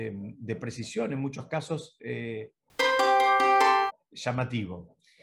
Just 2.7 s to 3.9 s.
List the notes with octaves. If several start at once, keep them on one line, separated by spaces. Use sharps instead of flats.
C5 B5
G4 D6
C5
G4
A4 C6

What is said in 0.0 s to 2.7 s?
precisión, en muchos casos eh,